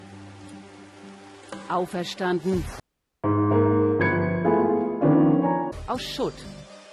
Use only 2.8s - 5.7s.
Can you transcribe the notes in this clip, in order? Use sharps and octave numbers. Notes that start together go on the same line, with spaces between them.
G#2
G#2 A#3
G1 F3 B4 G#6 C#7
G#3 A3 B3 E4 F4 G#4
D#3 F3 B3 C#4 D4 F4
C#5 G#5 A#5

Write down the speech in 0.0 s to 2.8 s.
Auferstanden